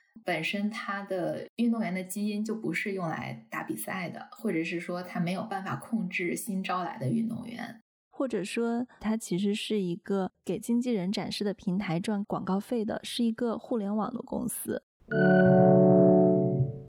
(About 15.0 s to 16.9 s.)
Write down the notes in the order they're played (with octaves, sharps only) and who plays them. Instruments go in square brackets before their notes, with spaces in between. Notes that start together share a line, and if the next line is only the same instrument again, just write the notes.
[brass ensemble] D3 F#3 A3 [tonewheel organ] F#6
[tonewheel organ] C3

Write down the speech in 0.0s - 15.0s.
本身他的运动员的基因就不是用来打比赛的，或者是说他没有办法控制新招来的运动员，或者说他其实是一个给经纪人展示的平台赚广告费的，是一个互联网的公司。